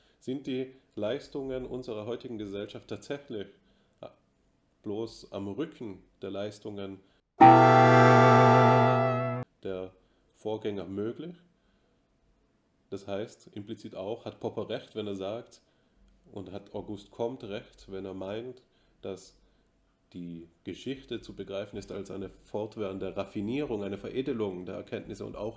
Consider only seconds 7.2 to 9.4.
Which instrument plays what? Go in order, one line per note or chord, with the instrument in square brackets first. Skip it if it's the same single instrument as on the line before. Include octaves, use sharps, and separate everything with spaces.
[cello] B2 [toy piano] E4 G5 [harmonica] G4 A4 F5 [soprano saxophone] E5